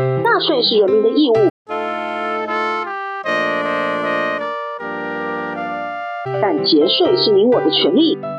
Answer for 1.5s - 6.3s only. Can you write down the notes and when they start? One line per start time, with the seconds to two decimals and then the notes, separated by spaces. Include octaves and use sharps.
1.69 A2 A3 D#4 F4 A4
2.47 F4 A4
2.86 G4
3.24 A#2 F3 A3 D4 C5 D#5
3.63 C5 D#5
4.02 C5 D#5
4.40 A#4 D5
4.79 G2 F3 A#3 D4 G4 A#4
5.56 D5 F5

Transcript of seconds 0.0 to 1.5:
纳税是人民的义务，